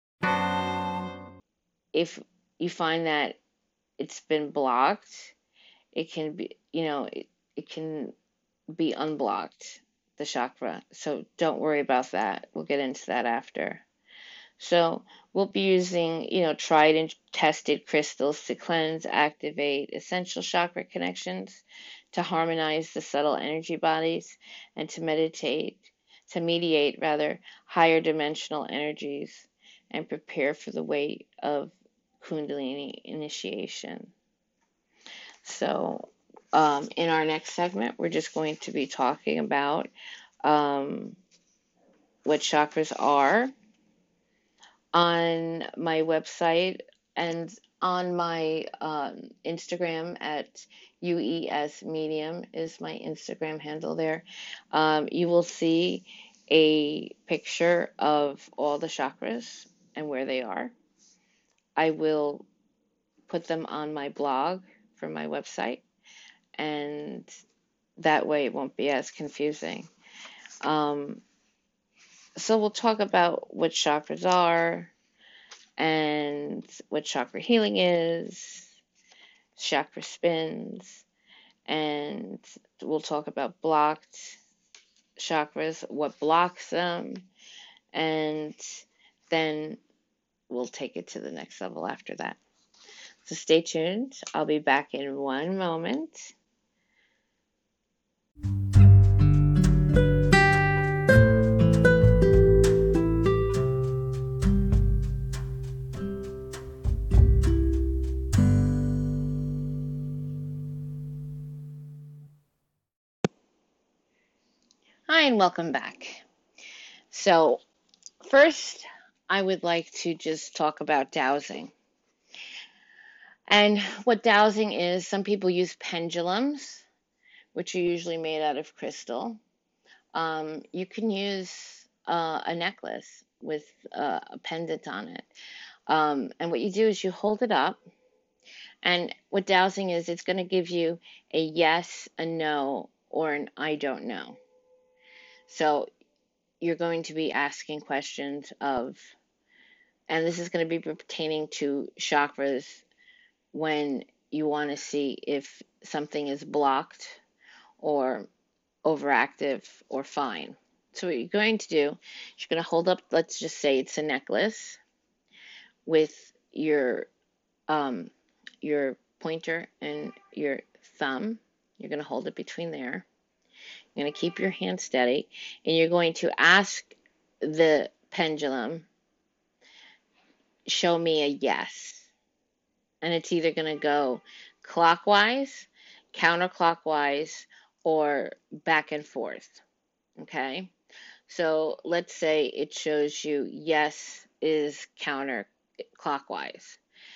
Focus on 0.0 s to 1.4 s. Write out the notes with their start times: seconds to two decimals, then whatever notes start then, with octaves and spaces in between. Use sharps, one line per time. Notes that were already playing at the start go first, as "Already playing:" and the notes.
0.23 F#2 F#3 B3 D4 F#4 C5 A5